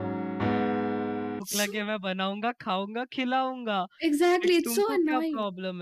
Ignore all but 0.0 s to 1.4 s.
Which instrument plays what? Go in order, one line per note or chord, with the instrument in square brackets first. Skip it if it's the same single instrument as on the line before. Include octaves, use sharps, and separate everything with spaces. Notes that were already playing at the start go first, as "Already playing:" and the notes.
Already playing: [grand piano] G#2 F#3 C#4
G#2 G#3 B3